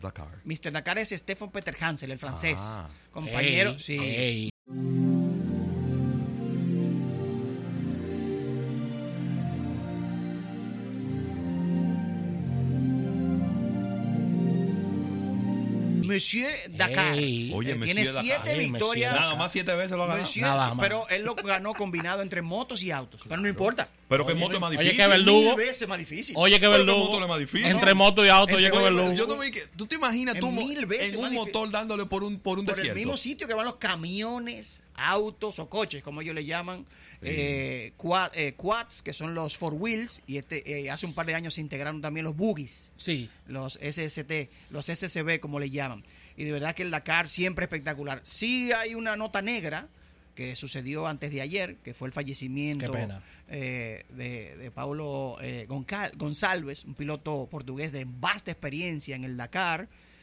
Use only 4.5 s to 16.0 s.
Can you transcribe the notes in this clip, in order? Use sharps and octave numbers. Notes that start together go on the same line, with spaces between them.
C3 F3 C4 G4
C3 G3 D4 F4
F2 D3 A#3 D4 G4
F2 C3 G3 C4 G4
G2 D3 A#3
C3 F3 A#3 F4
C3 A#3 D4
G2 D3 A#3 D4 G4
A#2 F3 C4
F2 D3 A#3 D4 F4
D3 A#3 D4 G4
C3 A#3 D4 A#4
D3 A#3 D4 D5
C3 F3 A#3 D4
F2 D3 A#3 D4 F5
A#2 F3 D4 A#5
A#2 A#3 D4 G5
A#2 G3 A#3 D4
A#2 G3 C4
F2 D3 G3 D4 G5
G2 F3 C4 A#5
G2 G3 A#3 G5
G2 D3 F3
F2 C3 A#3 D4
C3 G3 C4 G5
F2 C3 G3 C4 F5
A#2 G3 A#3 D4 D5
A#2 G3 D4 F5
D3 F3 A#3 G5
C3 G3 A#3 A#5
G2 D3 A#3 D4 G5
G2 G3 C4 G5
A#2 G3 D4 A#5
A#2 F3 A#3